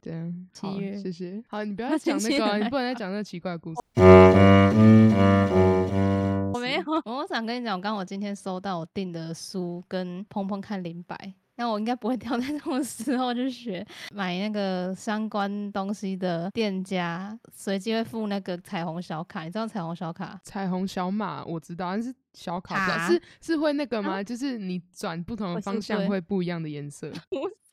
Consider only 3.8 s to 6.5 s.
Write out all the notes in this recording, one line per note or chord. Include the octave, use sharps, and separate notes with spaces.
F#2
G2
A2
G2
F#2
G2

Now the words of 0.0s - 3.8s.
这样好，七月谢谢。好，你不要那讲那个你不能再讲那个奇怪的故事。